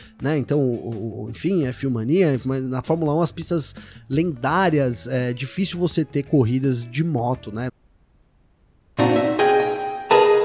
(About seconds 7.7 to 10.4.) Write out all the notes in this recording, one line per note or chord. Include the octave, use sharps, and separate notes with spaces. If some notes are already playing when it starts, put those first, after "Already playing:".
A#2 C4 D4 D#4 F#4
E5
G#4 D#5 F5 G5
G5
G#4 A#4 B4 D#5 A5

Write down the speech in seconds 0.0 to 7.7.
né? Então, o, o, enfim, é Filmania, mas na Fórmula 1 as pistas lendárias, é difícil você ter corridas de moto, né?